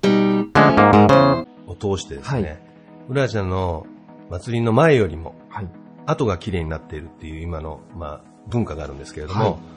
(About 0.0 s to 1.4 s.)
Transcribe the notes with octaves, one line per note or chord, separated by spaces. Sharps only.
B2 G3 D#4
D3 F3 G#3 A3 C#4
G#2 A#3
G#2 G#3 A#4
E2 C#3 C5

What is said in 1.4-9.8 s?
を通してですね、はい。ウラジャの祭りの前よりも、はい。後が綺麗になっているっていう今の、まあ、文化があるんですけれども、はい。